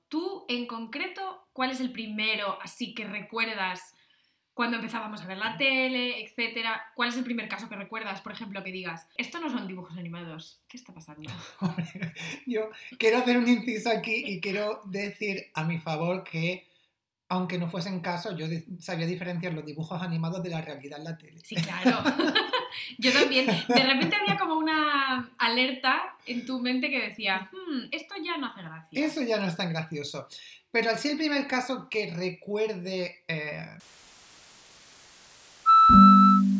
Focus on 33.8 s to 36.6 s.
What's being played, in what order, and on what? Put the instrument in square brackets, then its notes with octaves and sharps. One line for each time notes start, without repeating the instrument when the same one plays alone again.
[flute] E6
[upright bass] G3 B3